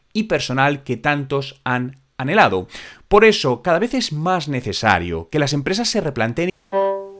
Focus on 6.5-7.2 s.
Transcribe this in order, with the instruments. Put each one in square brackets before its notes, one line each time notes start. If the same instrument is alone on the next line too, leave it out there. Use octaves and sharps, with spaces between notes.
[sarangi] G3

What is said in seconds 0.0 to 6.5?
y personal que tantos han anhelado. Por eso, cada vez es más necesario que las empresas se replanteen